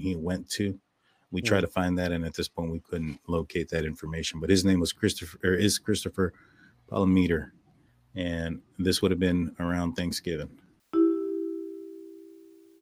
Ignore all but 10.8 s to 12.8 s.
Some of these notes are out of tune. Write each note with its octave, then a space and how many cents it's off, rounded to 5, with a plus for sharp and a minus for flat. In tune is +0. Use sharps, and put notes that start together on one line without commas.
E4 +0 G4 +0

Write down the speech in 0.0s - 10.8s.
he went to. We tried to find that, and at this point, we couldn't locate that information. But his name was Christopher, or is Christopher Palimiter, and this would have been around Thanksgiving.